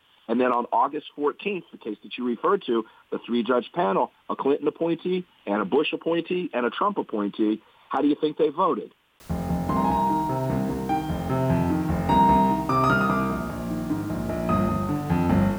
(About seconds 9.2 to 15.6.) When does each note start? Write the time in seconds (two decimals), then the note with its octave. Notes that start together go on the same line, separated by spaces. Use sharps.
9.30 F1
9.49 F1
9.69 C2 C6
9.77 A#5
9.84 G#5
9.90 C2 A#5
10.10 D#3
10.29 C3
10.50 C2
10.69 C2
10.89 D#3 G5
11.09 F1
11.29 C3
11.50 F2
11.70 D#3
11.89 F1
12.09 C2 A#5
12.29 C2
12.49 D#3
12.69 C3 D6
12.84 D#6
12.90 C2 F6
13.01 D#6
13.10 C2 D6
13.30 A#1
13.49 A#1
13.69 D#3
13.90 G#2
14.10 A#1
14.29 A#1
14.49 G1 D#6
14.69 G1
14.89 D3
15.10 F2
15.30 G1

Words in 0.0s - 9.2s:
And then on August 14th, the case that you referred to, the three-judge panel, a Clinton appointee and a Bush appointee and a Trump appointee, how do you think they voted?